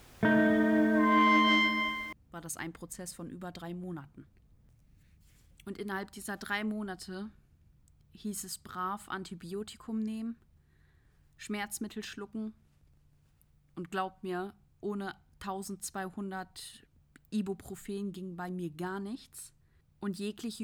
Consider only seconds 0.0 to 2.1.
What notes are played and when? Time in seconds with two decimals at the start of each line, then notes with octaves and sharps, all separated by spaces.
0.23 A3 D#4
0.97 C6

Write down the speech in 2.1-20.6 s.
war das ein Prozess von über drei Monaten. Und innerhalb dieser drei Monate hieß es brav Antibiotikum nehmen, Schmerzmittel schlucken und glaubt mir, ohne 1200 Ibuprofen ging bei mir gar nichts. Und jegliche